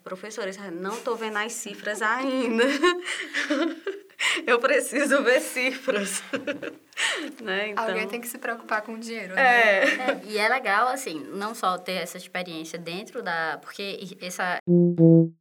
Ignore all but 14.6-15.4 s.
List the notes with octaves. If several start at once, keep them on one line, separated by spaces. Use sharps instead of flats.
F3
E3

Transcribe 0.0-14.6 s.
Professores, não estou vendo as cifras ainda. Eu preciso ver cifras. né? então, Alguém tem que se preocupar com o dinheiro, né? É. É, e é legal, assim, não só ter essa experiência dentro da... Porque essa,